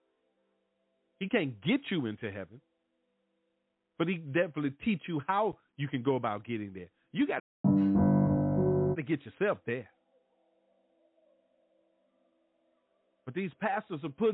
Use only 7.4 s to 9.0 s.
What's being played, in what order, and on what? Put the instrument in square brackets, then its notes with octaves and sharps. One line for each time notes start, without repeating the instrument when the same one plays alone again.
[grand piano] G2
G1
G1
F#3